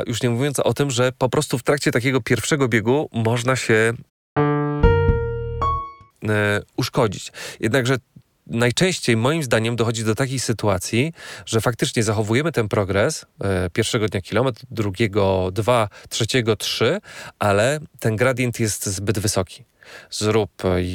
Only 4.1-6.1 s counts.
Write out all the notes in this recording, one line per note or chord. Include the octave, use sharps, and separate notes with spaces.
D3
F#2 D3 A#4
D#1
C#6